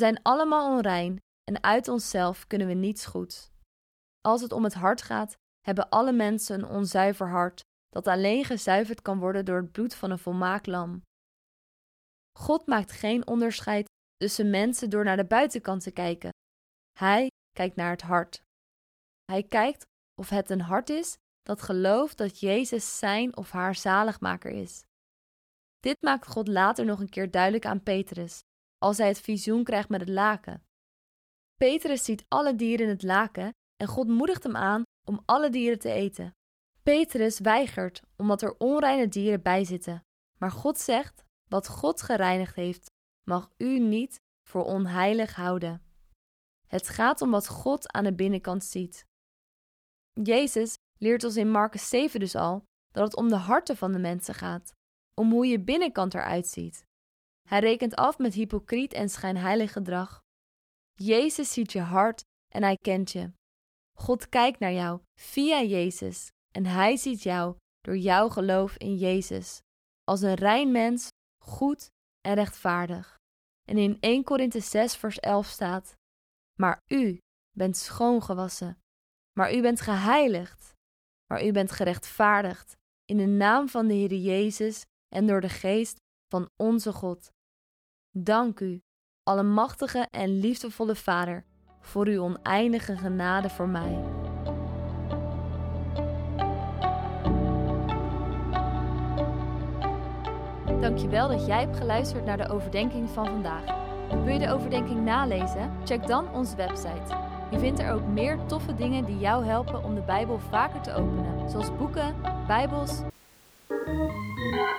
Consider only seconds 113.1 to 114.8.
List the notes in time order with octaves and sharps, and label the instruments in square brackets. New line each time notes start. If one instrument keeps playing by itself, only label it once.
[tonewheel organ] D4 G#4 A#4
D2 D#3 D#4 A#5
G#2 C6
E2 A#2 B3 C6 A#6
G#4 F#5 G5 B5 C6